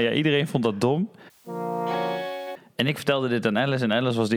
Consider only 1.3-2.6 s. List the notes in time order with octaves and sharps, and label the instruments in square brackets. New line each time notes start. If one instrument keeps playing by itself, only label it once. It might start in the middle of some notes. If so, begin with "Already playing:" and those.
[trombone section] D3 F3 A#3
[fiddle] C#4 F#4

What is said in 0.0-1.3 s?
ja, iedereen vond dat dom.